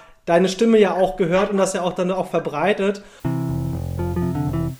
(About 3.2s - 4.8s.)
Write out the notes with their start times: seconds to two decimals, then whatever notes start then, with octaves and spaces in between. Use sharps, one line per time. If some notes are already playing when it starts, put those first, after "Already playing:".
3.25 C3 E3
3.49 F1
3.73 F1
3.98 F2 F3
4.16 F3
4.22 C3
4.35 D3
4.47 F1
4.53 E3